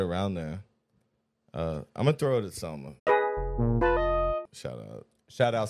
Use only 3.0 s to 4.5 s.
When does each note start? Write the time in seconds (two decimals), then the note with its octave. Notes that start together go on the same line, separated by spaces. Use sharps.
3.07 G#4 B4 D#5
3.37 F1
3.58 A#2
3.81 F4 B4 A5
3.97 D#5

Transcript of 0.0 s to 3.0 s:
around there. Uh, I'm gonna throw it at Selma.